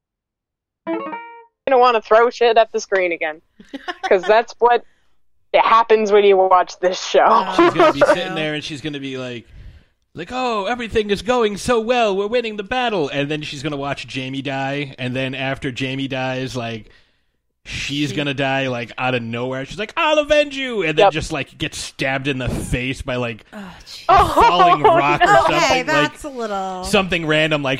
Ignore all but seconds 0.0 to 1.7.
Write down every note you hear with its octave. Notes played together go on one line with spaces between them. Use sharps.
E4
A4
C#5
D#4
A#4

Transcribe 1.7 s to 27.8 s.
gonna want to throw shit at the screen again, because that's what it happens when you watch this show. She's gonna be sitting there and she's gonna be like, like, oh, everything is going so well. We're winning the battle, and then she's gonna watch Jaime die, and then after Jaime dies, like. She's gonna die like out of nowhere. She's like, "I'll avenge you," and then Yep. just like gets stabbed in the face by like Oh, jeez. falling oh, rock or something. okay, like that's a little. something random. Like